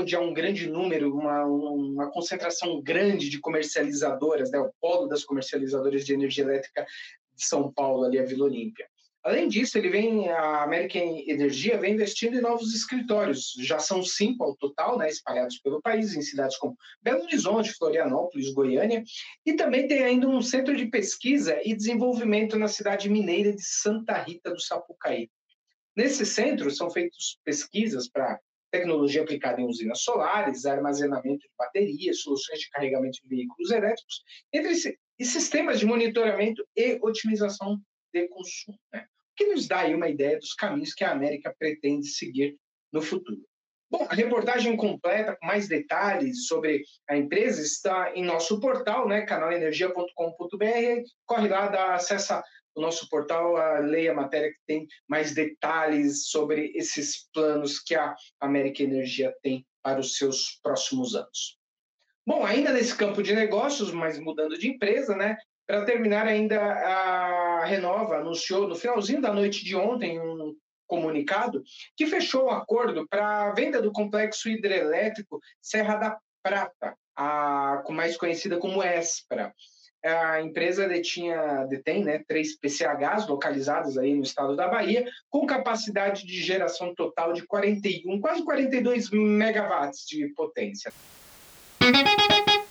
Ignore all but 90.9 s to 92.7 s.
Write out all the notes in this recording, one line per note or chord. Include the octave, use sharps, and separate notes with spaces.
B3
C#4
G#4
G#4
G#4
G#4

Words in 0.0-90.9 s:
onde há um grande número, uma, uma concentração grande de comercializadoras, né, o polo das comercializadoras de energia elétrica de São Paulo, ali a Vila Olímpia. Além disso, ele vem, a American Energia vem investindo em novos escritórios, já são cinco ao total, né, espalhados pelo país, em cidades como Belo Horizonte, Florianópolis, Goiânia, e também tem ainda um centro de pesquisa e desenvolvimento na cidade mineira de Santa Rita do Sapucaí. Nesse centro são feitas pesquisas para tecnologia aplicada em usinas solares, armazenamento de baterias, soluções de carregamento de veículos elétricos, entre e sistemas de monitoramento e otimização de consumo. Né? O que nos dá aí uma ideia dos caminhos que a América pretende seguir no futuro. Bom, a reportagem completa com mais detalhes sobre a empresa está em nosso portal, né, canalenergia.com.br. Corre lá, dá, acessa o nosso portal, a leia a matéria que tem mais detalhes sobre esses planos que a América Energia tem para os seus próximos anos. Bom, ainda nesse campo de negócios, mas mudando de empresa, né? Para terminar, ainda a Renova anunciou no finalzinho da noite de ontem um comunicado que fechou o acordo para a venda do complexo hidrelétrico Serra da Prata, a, mais conhecida como ESPRA. A empresa detinha, detém né, três PCHs localizados aí no estado da Bahia, com capacidade de geração total de 41, quase 42 megawatts de potência.